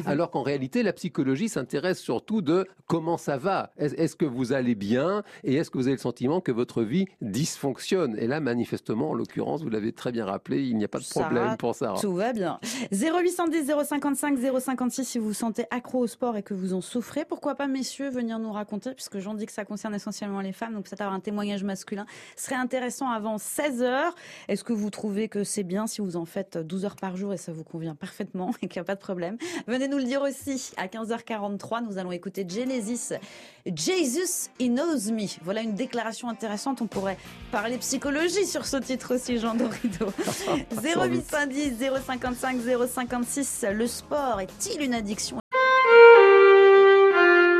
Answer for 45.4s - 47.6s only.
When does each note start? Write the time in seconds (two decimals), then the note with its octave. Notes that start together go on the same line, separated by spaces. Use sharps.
45.54 C5
45.87 A#4
46.18 G4
47.13 F4